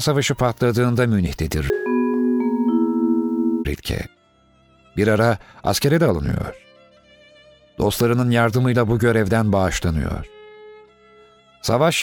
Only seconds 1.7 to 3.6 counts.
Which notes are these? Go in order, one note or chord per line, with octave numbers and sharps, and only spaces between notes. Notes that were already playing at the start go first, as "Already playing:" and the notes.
Already playing: F#4 G#4
B3
B3
A#3
E4